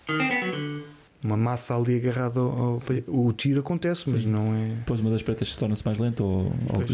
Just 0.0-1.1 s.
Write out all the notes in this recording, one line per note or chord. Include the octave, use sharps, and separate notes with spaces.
D#3
C4
B3
F#3
D3